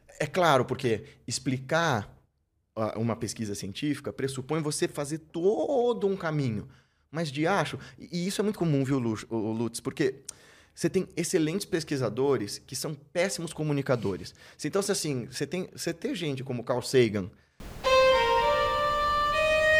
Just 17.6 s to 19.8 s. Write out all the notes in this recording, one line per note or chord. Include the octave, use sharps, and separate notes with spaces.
C5
A#4
D5
D#5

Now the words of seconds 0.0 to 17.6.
É claro, porque explicar uma pesquisa científica pressupõe você fazer todo um caminho. Mas de acho, e isso é muito comum, viu, Lutz, porque você tem excelentes pesquisadores que são péssimos comunicadores. Então, se assim, você tem, você tem gente como Carl Sagan,